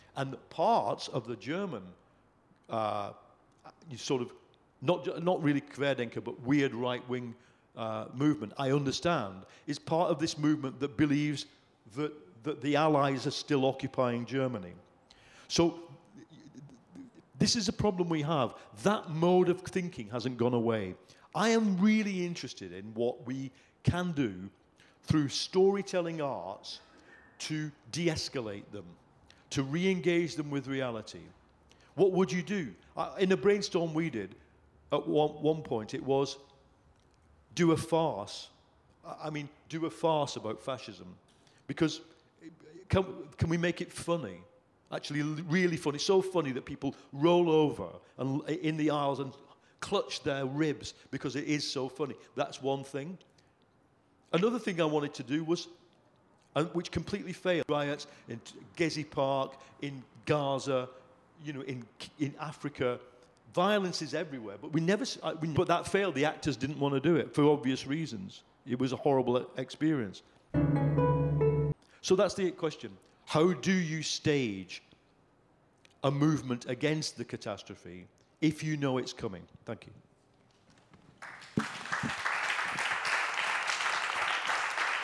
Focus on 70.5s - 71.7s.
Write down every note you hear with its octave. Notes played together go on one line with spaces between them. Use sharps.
D2 C#3 E3 D4
C#4
B4
A4